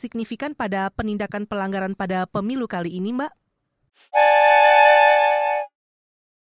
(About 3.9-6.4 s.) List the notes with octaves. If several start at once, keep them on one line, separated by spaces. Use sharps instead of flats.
D5 F#5 G#5 A5